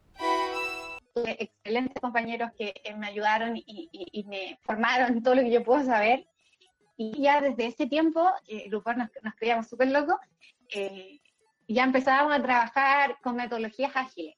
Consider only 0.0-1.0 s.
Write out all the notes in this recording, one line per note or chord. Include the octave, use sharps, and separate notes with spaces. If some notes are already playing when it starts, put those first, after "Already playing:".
E4 F#4 B4 G5 B5
E6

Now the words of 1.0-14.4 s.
tuve excelentes compañeros que me ayudaron y, y, y, me formaron todo lo que yo puedo saber y ya desde ese tiempo, eh, Grupón nos, nos creíamos súper locos, eh, ya empezábamos a trabajar con metodologías ágiles.